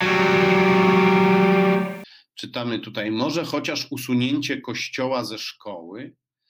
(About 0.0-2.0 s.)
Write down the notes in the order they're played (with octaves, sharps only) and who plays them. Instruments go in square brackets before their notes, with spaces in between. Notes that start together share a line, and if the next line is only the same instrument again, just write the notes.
[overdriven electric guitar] F#3 G3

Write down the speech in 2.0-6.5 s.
Czytamy tutaj, może chociaż usunięcie kościoła ze szkoły.